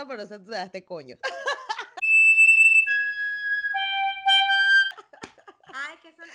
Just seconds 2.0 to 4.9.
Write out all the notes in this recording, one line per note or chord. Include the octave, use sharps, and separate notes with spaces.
E7
G#6
G5
G5
G6